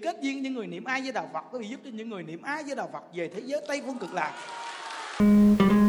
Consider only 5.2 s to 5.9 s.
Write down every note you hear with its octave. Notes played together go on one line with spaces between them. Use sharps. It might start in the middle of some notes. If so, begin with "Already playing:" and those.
Already playing: G#3
G3
G#3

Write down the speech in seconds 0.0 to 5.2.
kết duyên những người niệm ai với đạo phật quý vị giúp cho những người niệm ai với đạo phật về thế giới tây phương cực lạc